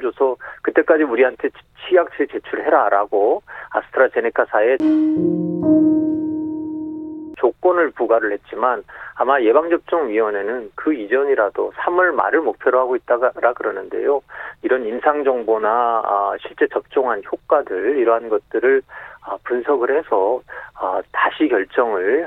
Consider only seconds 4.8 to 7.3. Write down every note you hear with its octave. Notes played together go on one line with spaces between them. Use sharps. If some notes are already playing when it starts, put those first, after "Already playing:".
Already playing: D#4
F3
D#4